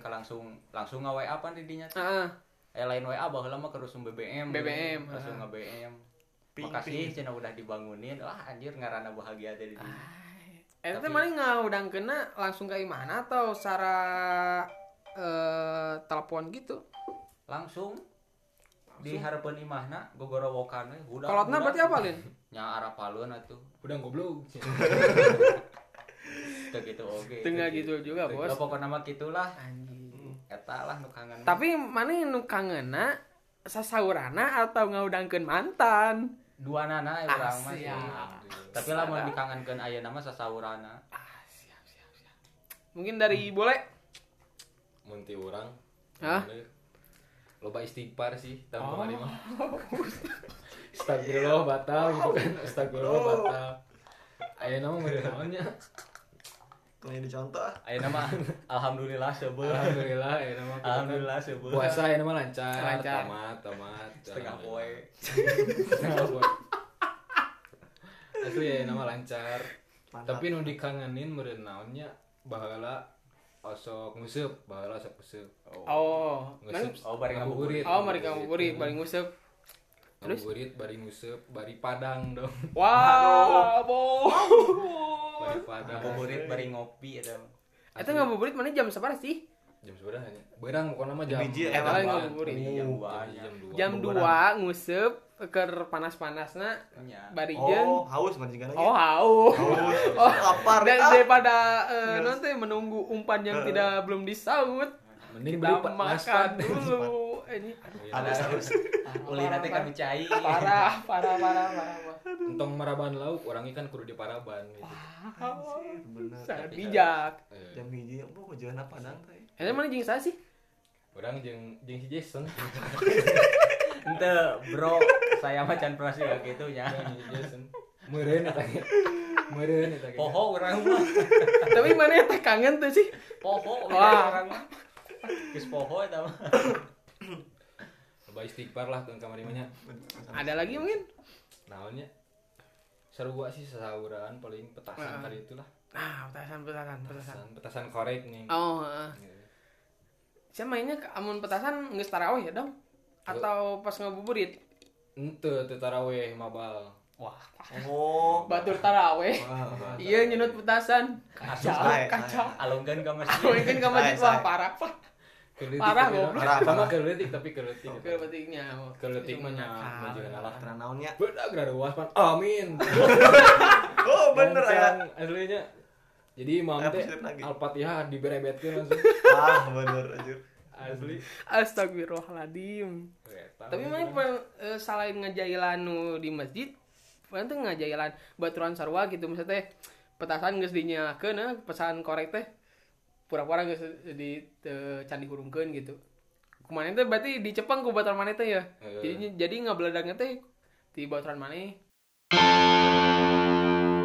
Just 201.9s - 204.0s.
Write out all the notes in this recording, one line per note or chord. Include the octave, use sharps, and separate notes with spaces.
F3 A4